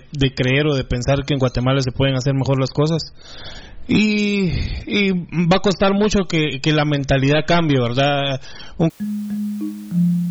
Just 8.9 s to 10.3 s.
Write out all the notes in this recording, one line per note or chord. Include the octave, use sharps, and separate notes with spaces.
G#3
G#3
D#4
F3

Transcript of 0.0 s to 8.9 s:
de creer o de pensar que en Guatemala se pueden hacer mejor las cosas. Y, y va a costar mucho que, la mentalidad cambie, ¿verdad? Un